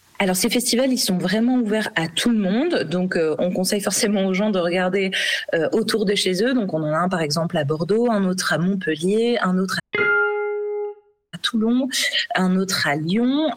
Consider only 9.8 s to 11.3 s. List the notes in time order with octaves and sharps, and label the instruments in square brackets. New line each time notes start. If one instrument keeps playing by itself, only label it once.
[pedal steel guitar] G#4 F6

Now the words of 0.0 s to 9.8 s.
Alors ces festivals, ils sont vraiment ouverts à tout le monde. Donc euh, on conseille forcément aux gens de regarder euh, autour de chez eux. Donc on en a un par exemple à Bordeaux, un autre à Montpellier, un autre